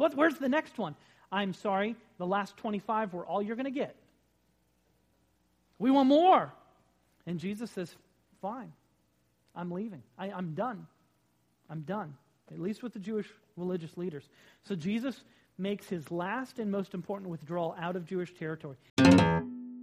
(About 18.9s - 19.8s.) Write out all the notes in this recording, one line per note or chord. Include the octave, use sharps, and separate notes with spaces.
C3
F2
F#2
E2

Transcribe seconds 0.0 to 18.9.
What, where's the next one? I'm sorry, the last 25 were all you're going to get. We want more. And Jesus says, Fine, I'm leaving. I, I'm done. I'm done, at least with the Jewish religious leaders. So Jesus makes his last and most important withdrawal out of Jewish territory.